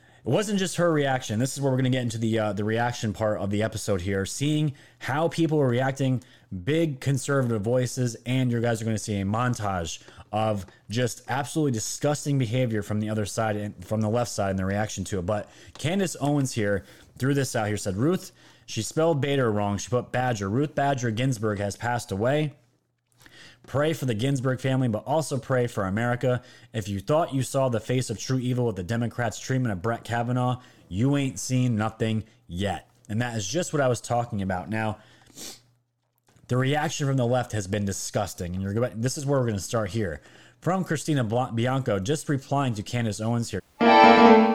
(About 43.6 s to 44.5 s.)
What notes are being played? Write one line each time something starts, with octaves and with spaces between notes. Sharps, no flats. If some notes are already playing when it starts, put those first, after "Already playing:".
A#3 E4 A4 D5 G5
A#3
A#3
A3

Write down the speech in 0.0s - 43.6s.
it wasn't just her reaction. This is where we're going to get into the uh, the reaction part of the episode here, seeing how people are reacting, big conservative voices, and you guys are going to see a montage of just absolutely disgusting behavior from the other side and from the left side and the reaction to it. But Candace Owens here threw this out here said Ruth, she spelled Bader wrong. She put Badger. Ruth Badger Ginsburg has passed away. Pray for the Ginsburg family, but also pray for America. If you thought you saw the face of true evil with the Democrats' treatment of Brett Kavanaugh, you ain't seen nothing yet. And that is just what I was talking about. Now, the reaction from the left has been disgusting, and you're. This is where we're going to start here. From Christina Bianco, just replying to Candace Owens here.